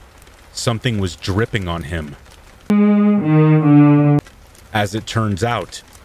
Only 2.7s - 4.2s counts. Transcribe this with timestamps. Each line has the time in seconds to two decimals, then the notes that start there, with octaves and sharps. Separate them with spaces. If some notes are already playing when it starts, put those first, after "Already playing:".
Already playing: G#3
3.22 D#3
3.65 D3